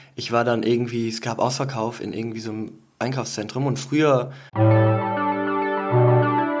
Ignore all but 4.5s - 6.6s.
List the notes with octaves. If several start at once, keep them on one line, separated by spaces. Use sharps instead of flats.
A2 G3
A4
G3
G3
D4
A4
D4
A4
G3
B2 G3
G3
D4
E4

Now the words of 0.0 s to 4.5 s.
ich war dann irgendwie, es gab Ausverkauf in irgendwie so einem Einkaufszentrum und früher